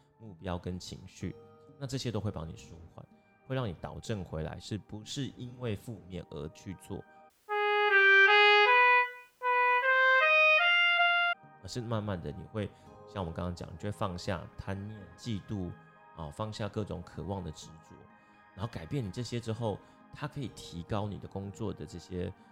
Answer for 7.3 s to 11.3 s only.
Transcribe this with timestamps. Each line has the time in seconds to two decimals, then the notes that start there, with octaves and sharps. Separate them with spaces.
7.51 G#4
7.90 G4
8.28 G#4
8.66 B4
9.43 B4
9.83 C5
10.21 D#5
10.60 F5
10.99 F5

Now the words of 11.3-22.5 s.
而是慢慢的你会像我们刚刚讲，你就会放下贪念、嫉妒啊，放下各种渴望的执着，然后改变你这些之后，它可以提高你的工作的这些